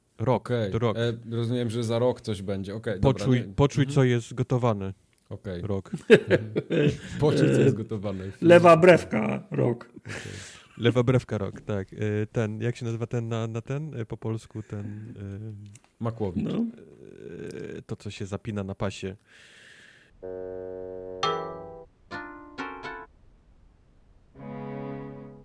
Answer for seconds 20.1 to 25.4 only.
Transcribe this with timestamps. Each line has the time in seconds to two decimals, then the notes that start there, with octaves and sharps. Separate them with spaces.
20.23 F#2
21.23 E3 G4 G#4 A#4 G5 D6 E6
22.11 D4 D#4 F4 D5
22.58 C#4 F#4 A4 A#4 C5
22.83 E4 F4 A4 F#5
24.37 C#3 G#3 B3 C#4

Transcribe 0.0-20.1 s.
Rock, Okej. The Rock. E, rozumiem, że za rok coś będzie. Okej, Poczuj, dobra. poczuj Mhm. co jest gotowane, Okej. Rock. Poczuj, co jest gotowane. Lewa brewka, Rock. Lewa brewka Rock, tak. E, Ten, jak się nazywa ten na, na ten e, po polsku, ten... Makłowicz. No. To, co się zapina na pasie.